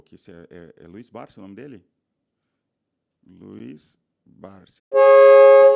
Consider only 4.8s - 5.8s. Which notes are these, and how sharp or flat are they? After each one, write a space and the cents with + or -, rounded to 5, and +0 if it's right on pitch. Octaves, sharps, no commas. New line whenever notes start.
G#4 +0 C#5 -30